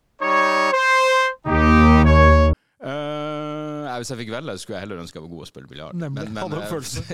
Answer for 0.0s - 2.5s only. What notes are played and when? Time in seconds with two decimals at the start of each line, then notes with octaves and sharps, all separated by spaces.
0.22 G3 D#4 C#5
0.71 C5
1.47 D#2 D#4 G4
2.04 C#5